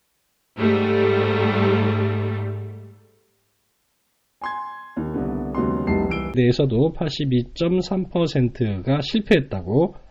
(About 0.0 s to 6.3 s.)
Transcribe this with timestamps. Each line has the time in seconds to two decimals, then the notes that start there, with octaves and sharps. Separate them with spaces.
0.59 G#2 G3 A3
4.41 G#5 C6 G#6
4.96 D#2 D#3
5.14 C2 D3 B3
5.55 D#2 C#3 F#3 G#3 B3 C6
5.87 F1 C2 D#4 A5 C7
6.08 C2 E3 E6 D7 G7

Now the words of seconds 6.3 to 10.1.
대해서도 82.3%가 실패했다고